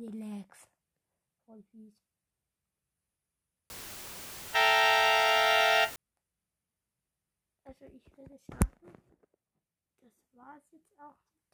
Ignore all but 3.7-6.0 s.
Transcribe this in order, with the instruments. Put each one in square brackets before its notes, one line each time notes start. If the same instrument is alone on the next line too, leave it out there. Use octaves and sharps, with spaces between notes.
[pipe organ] A4 E5 F5 G5 A#5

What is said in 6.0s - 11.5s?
Also ich würde sagen, das war's jetzt auch mit